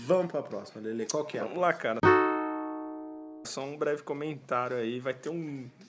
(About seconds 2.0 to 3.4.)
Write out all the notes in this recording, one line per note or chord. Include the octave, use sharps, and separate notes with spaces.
D#4 F#4 A4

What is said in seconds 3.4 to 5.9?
Só um breve comentário aí. Vai ter um